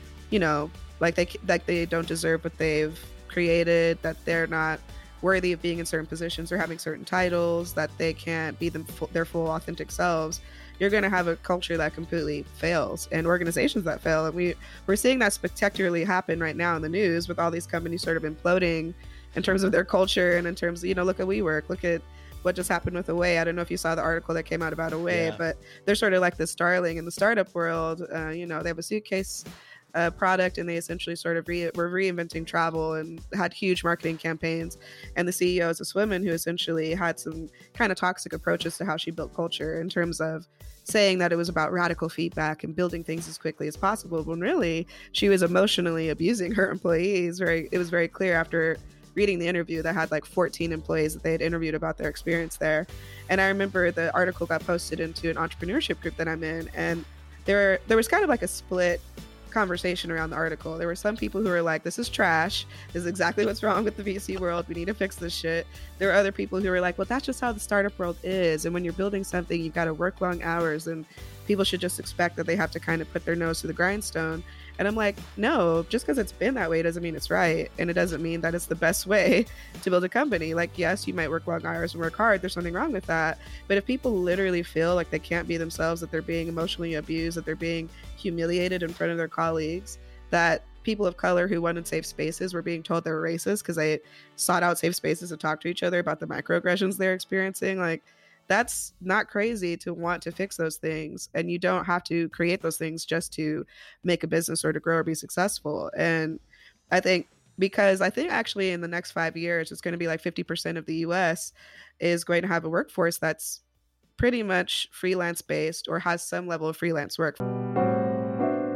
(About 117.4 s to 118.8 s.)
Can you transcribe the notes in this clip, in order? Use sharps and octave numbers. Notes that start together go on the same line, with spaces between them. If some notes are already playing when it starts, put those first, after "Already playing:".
Already playing: B2 G3 B3
A2 G3 C4 F#4 C5
B3 D4 F#4 C5 E5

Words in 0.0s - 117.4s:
you know, like they like they don't deserve what they've created, that they're not worthy of being in certain positions or having certain titles, that they can't be them, their full authentic selves, you're going to have a culture that completely fails and organizations that fail. And we we're seeing that spectacularly happen right now in the news with all these companies sort of imploding in terms of their culture and in terms of, you know, look at WeWork, look at what just happened with Away. I don't know if you saw the article that came out about Away, yeah. but they're sort of like the starling in the startup world. Uh, you know, they have a suitcase uh, product and they essentially sort of re- were reinventing travel and had huge marketing campaigns. And the CEO is this woman who essentially had some kind of toxic approaches to how she built culture in terms of saying that it was about radical feedback and building things as quickly as possible when really she was emotionally abusing her employees. Very, it was very clear after reading the interview that had like 14 employees that they had interviewed about their experience there. And I remember the article got posted into an entrepreneurship group that I'm in, and there there was kind of like a split conversation around the article. There were some people who were like, "This is trash. This is exactly what's wrong with the VC world. We need to fix this shit." There were other people who were like, "Well, that's just how the startup world is. And when you're building something, you've got to work long hours, and people should just expect that they have to kind of put their nose to the grindstone." And I'm like, no, just because it's been that way doesn't mean it's right. And it doesn't mean that it's the best way to build a company. Like, yes, you might work long hours and work hard. There's something wrong with that. But if people literally feel like they can't be themselves, that they're being emotionally abused, that they're being humiliated in front of their colleagues, that people of color who wanted safe spaces were being told they were racist because they sought out safe spaces to talk to each other about the microaggressions they're experiencing. Like, that's not crazy to want to fix those things. And you don't have to create those things just to make a business or to grow or be successful. And i think because i think actually in the next five years it's going to be like 50% of the us is going to have a workforce that's pretty much freelance based or has some level of freelance work.